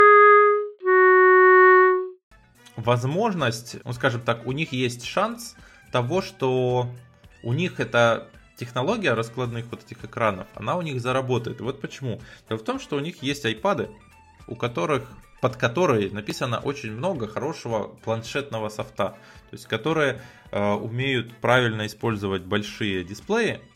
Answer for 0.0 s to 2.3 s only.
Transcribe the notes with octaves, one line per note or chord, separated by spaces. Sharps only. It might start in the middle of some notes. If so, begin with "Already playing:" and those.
Already playing: G#4
F#4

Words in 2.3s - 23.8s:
возможность, ну скажем так, у них есть шанс того, что у них эта технология раскладных вот этих экранов, она у них заработает. Вот почему. Дело в том, что у них есть iPad, у которых под которые написано очень много хорошего планшетного софта, то есть которые э, умеют правильно использовать большие дисплеи,